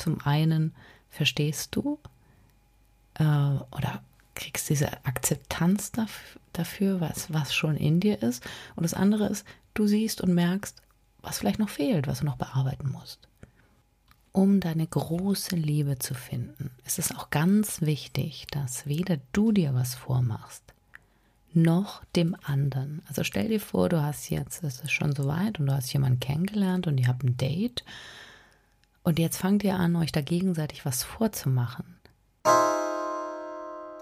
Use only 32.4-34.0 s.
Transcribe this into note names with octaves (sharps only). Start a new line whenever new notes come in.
D#4 F4 G#4 C5 E5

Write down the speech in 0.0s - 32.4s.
Zum einen verstehst du äh, oder kriegst diese Akzeptanz dafür, was, was schon in dir ist. Und das andere ist, du siehst und merkst, was vielleicht noch fehlt, was du noch bearbeiten musst. Um deine große Liebe zu finden, ist es auch ganz wichtig, dass weder du dir was vormachst, noch dem anderen. Also stell dir vor, du hast jetzt, es ist schon soweit und du hast jemanden kennengelernt und ihr habt ein Date und jetzt fangt ihr an, euch da gegenseitig was vorzumachen